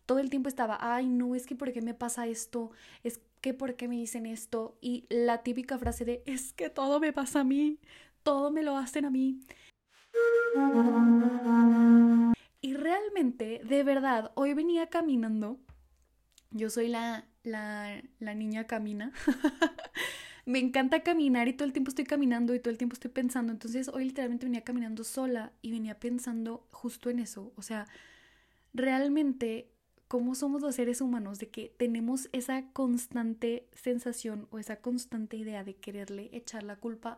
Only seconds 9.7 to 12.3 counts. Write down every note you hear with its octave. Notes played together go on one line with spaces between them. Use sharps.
A#4
A#4
C#4
A#3
B3
A#3
B3
A#3
A#3
A#3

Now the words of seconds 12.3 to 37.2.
Y realmente, de verdad, hoy venía caminando. Yo soy la, la, la niña camina. me encanta caminar y todo el tiempo estoy caminando y todo el tiempo estoy pensando. Entonces hoy literalmente venía caminando sola y venía pensando justo en eso. O sea, realmente, ¿cómo somos los seres humanos? De que tenemos esa constante sensación o esa constante idea de quererle echar la culpa